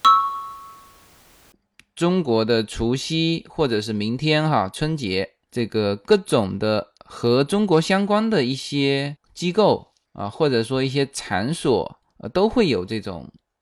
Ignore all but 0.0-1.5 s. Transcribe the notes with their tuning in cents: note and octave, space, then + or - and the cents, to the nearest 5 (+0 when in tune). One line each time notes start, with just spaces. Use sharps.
C#6 +0 E6 -5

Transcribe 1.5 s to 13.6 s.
中国的除夕或者是明天哈春节，这个各种的和中国相关的一些机构啊，或者说一些场所，呃，都会有这种。